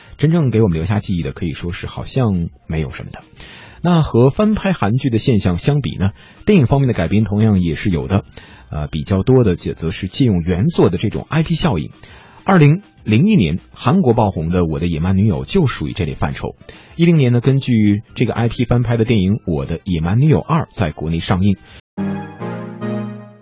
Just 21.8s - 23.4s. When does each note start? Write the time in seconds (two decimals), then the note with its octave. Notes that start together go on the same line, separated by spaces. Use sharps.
21.97 G2 D#3 G3 G#5
22.39 A#2 F3 G#3
22.81 A#2 G#3 D#5